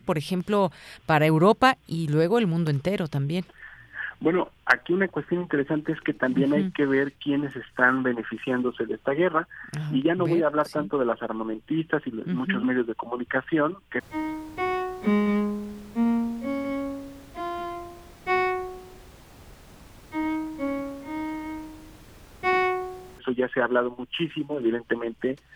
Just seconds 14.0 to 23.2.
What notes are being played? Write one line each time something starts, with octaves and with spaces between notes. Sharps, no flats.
D#4
F#4
G#3
A#3
C#4
F4
F#4
D#4
C#4
D#4
F#4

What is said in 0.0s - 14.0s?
por ejemplo, para Europa y luego el mundo entero también. Bueno, aquí una cuestión interesante es que también hay que ver quiénes están beneficiándose de esta guerra. Ah, y ya no voy a hablar tanto de las armamentistas y muchos medios de comunicación, que